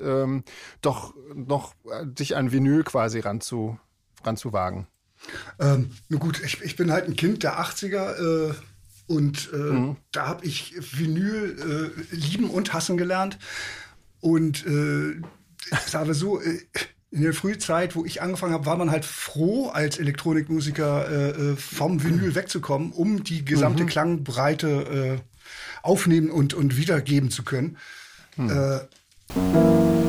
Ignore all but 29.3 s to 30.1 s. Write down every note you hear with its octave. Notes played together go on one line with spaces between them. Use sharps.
F#2
E3 A#3 E4